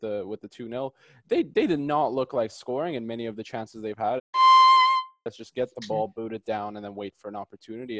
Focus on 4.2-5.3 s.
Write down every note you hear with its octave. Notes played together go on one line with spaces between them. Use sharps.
C6